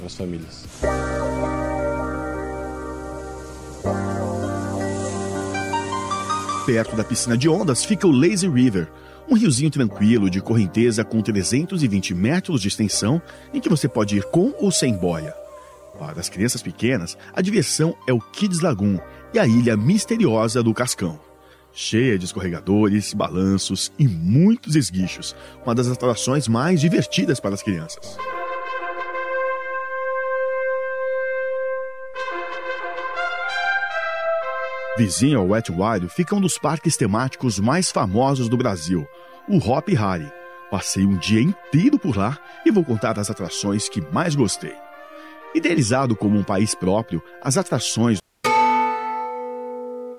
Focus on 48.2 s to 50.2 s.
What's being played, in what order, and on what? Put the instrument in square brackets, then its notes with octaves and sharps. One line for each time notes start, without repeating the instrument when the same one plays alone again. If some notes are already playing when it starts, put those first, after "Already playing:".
[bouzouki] B3 A4